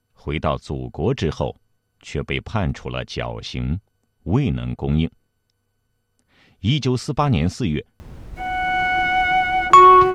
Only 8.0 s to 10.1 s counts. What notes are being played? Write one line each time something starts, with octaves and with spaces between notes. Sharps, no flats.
F#5
F#4 C#6